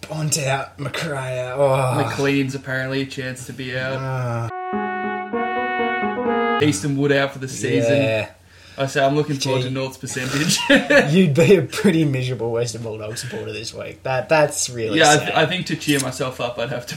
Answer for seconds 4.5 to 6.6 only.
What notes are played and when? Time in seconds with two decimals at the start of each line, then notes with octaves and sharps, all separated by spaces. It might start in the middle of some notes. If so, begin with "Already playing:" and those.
Already playing: F#4
4.73 G#3
5.04 G#3
5.33 A#3 F#4
5.56 B3
5.79 A#3
6.02 G#3
6.16 B3
6.25 A#3 G#4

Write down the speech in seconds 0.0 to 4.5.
Bont out, McRae out. Oh. McLean's apparently a chance to be out.